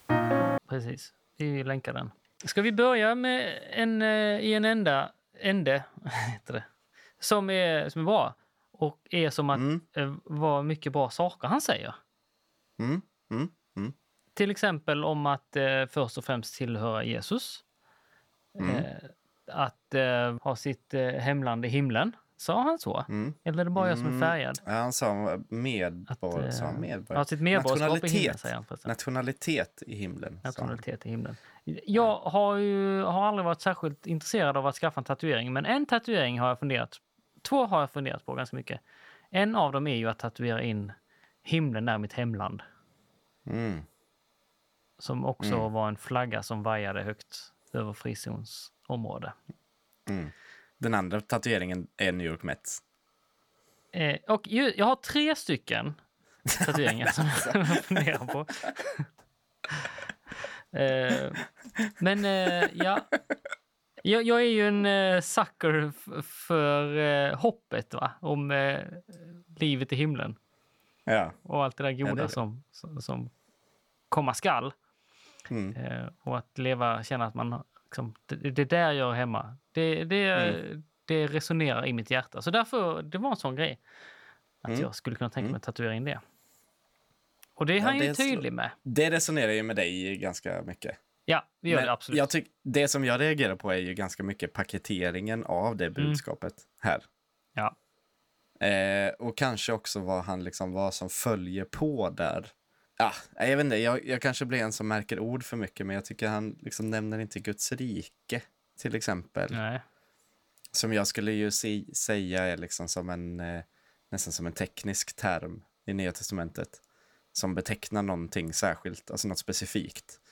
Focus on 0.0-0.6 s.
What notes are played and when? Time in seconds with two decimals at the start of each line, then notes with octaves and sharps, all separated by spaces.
0.09 A#2 D#4
0.31 C#4
0.40 F3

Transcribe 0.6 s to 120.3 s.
Precis. Vi länkar den. Ska vi börja med en eh, i en enda ände, heter det, som är, som är bra och är som att Mm. eh, vad mycket bra saker han säger. Mm, mm, mm. Till exempel om att eh, först och främst tillhöra Jesus. Mm. Eh, att eh, ha sitt eh, hemland i himlen. Sa han så? Mm. Eller är det bara jag som är färgad? Ja, han sa medborgare. Att, sa han eh, medborgare? ja, sitt medborgarskap i Nationalitet. himlen, säger han förresten. Nationalitet i himlen. Nationalitet i himlen. Jag har ju har aldrig varit särskilt intresserad av att skaffa en tatuering, men en tatuering har jag funderat Två har jag funderat på ganska mycket. En av dem är ju att tatuera in himlen är mitt hemland. Mm. Som också var en flagga som vajade högt över frizonsområde. Den andra tatueringen är New York Mets. Eh, och ju, jag har tre stycken tatueringar som jag funderar på. eh, men eh, ja, jag, jag är ju en eh, sucker för eh, hoppet va? om eh, livet i himlen Ja. och allt det där Ja, goda det är det. som, som, som komma skall. Mm. Och att leva, känna att man liksom, det, det är där jag är hemma. Det, det, Mm. det resonerar i mitt hjärta. Så därför, det var en sån grej. Att Mm. jag skulle kunna tänka mig att tatuera in det. Och det är han det ju är tydlig med. Det resonerar ju med dig ganska mycket. Ja, vi gör Men det absolut. Jag tyck, det som jag reagerar på är ju ganska mycket paketeringen av det budskapet här. Ja. Eh, och kanske också vad han liksom, vad som följer på där. Ja, jag vet inte, jag, jag kanske blir en som märker ord för mycket, men jag tycker han liksom nämner inte Guds rike, till exempel. Nej. Som jag skulle ju se, säga är liksom som en, eh, nästan som en teknisk term i Nya Testamentet. Som betecknar någonting särskilt, alltså något specifikt.